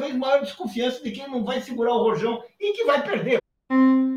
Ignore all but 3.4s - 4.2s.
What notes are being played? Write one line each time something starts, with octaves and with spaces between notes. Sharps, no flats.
C4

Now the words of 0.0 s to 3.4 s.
vez maior desconfiança de que ele não vai segurar o rojão e que vai perder,